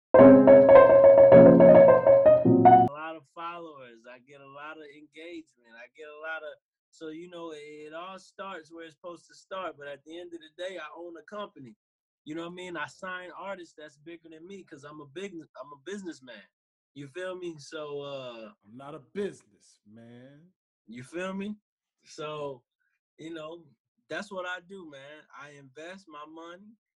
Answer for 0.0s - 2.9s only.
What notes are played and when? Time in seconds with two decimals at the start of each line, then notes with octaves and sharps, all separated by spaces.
0.14 C5
0.19 C#3 G#3 C4 C#5
0.47 C#5
0.69 C#5
0.75 C5
0.89 C#5
1.04 C#5
1.18 C#5
1.32 C#3 F3 A#3 C#5
1.46 C5
1.60 C#5
1.69 D#5
1.75 C#5
1.88 C5
2.07 C#5
2.26 D#5
2.45 A#2 F#3 C4
2.65 F#5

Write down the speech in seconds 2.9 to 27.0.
a lot of followers. I get a lot of engagement. I get a lot of so you know it, it all starts where it's supposed to start. But at the end of the day, I own a company. You know what I mean? I sign artists that's bigger than me because I'm a big I'm a businessman. You feel me? So uh I'm not a business man. you feel me? So, you know, that's what I do, man. I invest my money.